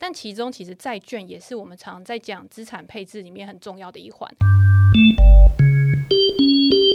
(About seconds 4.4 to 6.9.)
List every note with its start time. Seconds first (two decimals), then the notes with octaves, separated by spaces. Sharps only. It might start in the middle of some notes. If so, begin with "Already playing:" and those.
4.41 G2
4.95 A3
5.18 G1
5.59 C#3
6.11 G4
6.39 C#4
6.72 G4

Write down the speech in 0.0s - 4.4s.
但其中其实债券也是我们常常在讲资产配置里面很重要的一环。